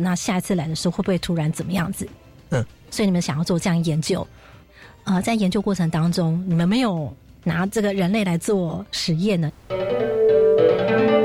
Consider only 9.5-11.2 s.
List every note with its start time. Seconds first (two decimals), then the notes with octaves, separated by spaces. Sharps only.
9.70 F#3
9.80 G3
9.89 B3
10.00 A3
10.29 G3
10.58 E3
10.69 F#3
10.79 G3
10.88 A3
10.98 C4
11.08 D4